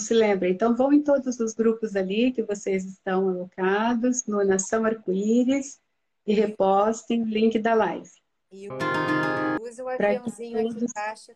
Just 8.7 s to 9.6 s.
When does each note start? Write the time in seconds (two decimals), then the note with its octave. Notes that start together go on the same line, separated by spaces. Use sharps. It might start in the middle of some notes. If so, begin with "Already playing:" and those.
Already playing: C3 G#3
8.80 D#3 F4
8.94 D#4
9.08 D#3 F4
9.23 G#4
9.37 D#3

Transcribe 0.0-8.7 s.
se lembre. Então, vão em todos os grupos ali que vocês estão alocados, no Nação Arco-Íris, e repostem o link da live. E